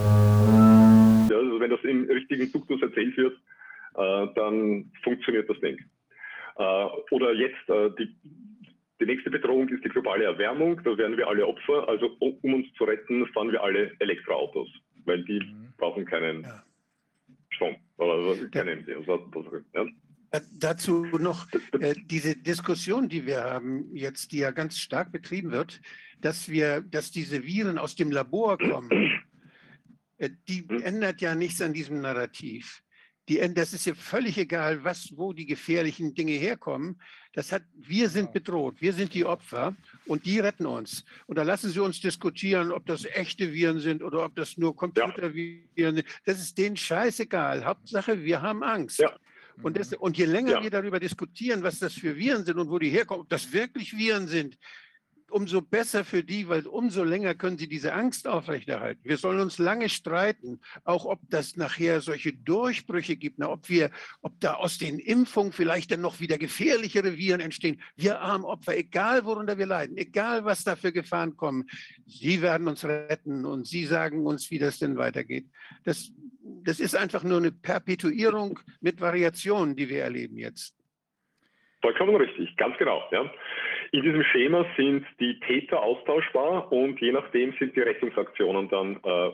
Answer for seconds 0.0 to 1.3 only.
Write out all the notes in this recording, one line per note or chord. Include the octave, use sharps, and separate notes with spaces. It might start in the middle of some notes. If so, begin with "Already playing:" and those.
Already playing: G#2
A2